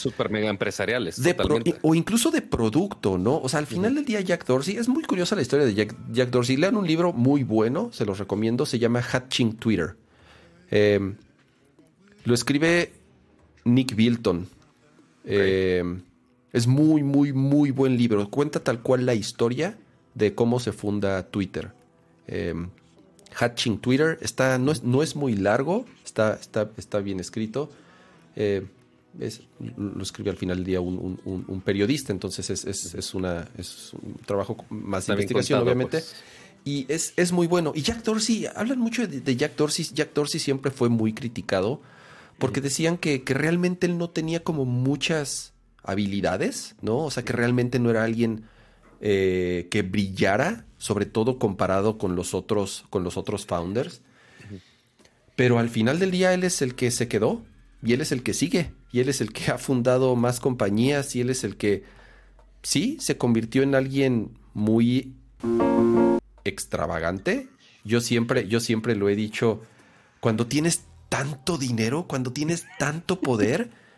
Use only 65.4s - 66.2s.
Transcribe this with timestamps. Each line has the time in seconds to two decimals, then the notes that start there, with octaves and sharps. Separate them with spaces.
65.43 A#2
65.60 F3 A#3 C#4
65.77 A#2
65.94 F3 A#3 C#4